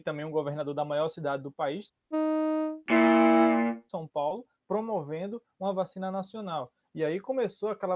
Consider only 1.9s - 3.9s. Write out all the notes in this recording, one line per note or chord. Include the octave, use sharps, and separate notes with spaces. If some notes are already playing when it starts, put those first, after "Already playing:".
D#4
A#2 E4